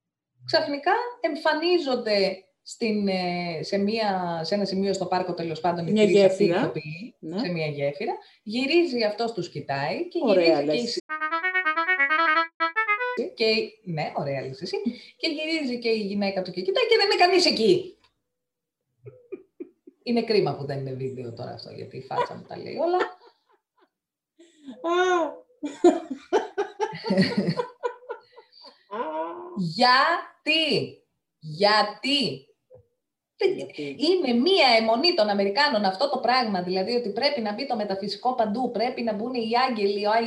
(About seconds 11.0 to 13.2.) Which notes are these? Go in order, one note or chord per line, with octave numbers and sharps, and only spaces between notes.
D#4
D#4
E4
F#4
F#4
D#4
E4
F#4
C#4
D#4
E4
D#4
E4
E4
A4
G#4
B4